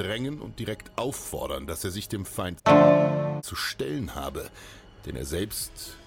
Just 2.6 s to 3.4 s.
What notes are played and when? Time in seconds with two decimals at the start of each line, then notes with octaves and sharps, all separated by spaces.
2.66 D3 F3 A3 D5